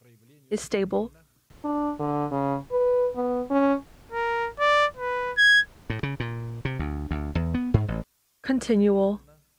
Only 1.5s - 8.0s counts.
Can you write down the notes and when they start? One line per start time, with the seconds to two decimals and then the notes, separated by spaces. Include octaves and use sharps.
1.64 D4
1.99 D3
2.31 C#3
2.72 B4
3.16 B3
3.50 C#4
4.12 A#4
4.60 D5
4.97 B4
5.37 G#6
5.90 A2
6.03 C#3
6.20 A#2
6.65 C3
6.79 D2
7.11 D2
7.35 E2
7.54 B3
7.74 G#2
7.88 A1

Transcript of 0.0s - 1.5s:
is stable,